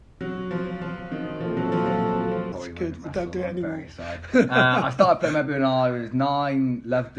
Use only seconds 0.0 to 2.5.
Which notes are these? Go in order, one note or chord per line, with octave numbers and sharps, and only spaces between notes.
F#3
F3
F3
D#3
A#2 F3 A3 C4 F4 A4
F#3
F3
F#3
F3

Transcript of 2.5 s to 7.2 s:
That's good. wouldn't. Don't do it Russell, I'm anymore. very sorry. uh, I started playing rugby when I was nine. Loved